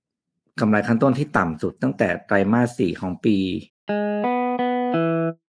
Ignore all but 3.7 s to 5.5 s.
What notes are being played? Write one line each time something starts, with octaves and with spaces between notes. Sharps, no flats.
G#3
B3
B3
E3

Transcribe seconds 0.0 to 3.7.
กำไรขั้นต้นที่ต่ำสุดตั้งแต่ไตรมาส 4 ของปี